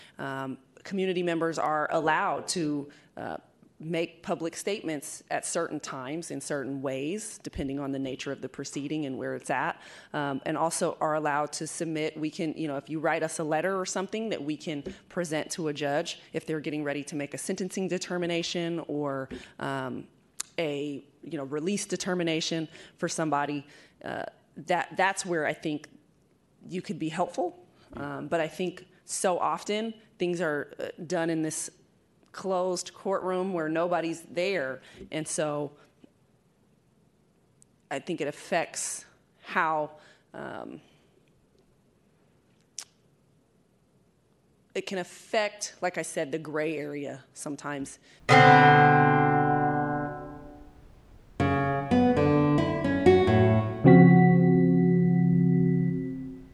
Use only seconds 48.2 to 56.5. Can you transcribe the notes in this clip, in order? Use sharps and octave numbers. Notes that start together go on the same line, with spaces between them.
B2 D3 C4
C#3
B3
D3
E4
C#4
F#4
A2
C#3 F3 C4 F#4 B6